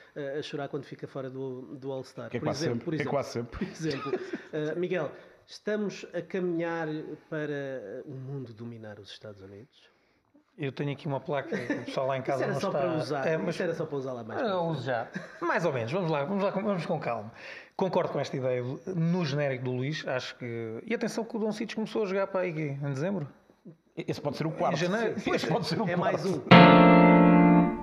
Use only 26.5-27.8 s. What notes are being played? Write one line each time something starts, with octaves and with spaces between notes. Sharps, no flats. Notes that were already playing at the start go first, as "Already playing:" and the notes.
F3 A3 A#3 C#4 D4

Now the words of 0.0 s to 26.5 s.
a chorar quando fica fora do, do All-Star. Que é, quase sempre, por exemplo, é quase sempre. Por exemplo, uh, Miguel, estamos a caminhar para o mundo dominar os Estados Unidos? Eu tenho aqui uma placa, o pessoal lá em casa Isso era não só está... para usar. É, mas... Isso era só para usar lá mais. Eu uso já. Mais ou menos. Vamos lá, vamos lá, vamos com calma. Concordo com esta ideia no genérico do Luís. Acho que. E atenção que o Dom Cites começou a jogar para aí em dezembro. Esse pode ser o quarto. Em janeiro. Esse pode ser o é quarto. mais um.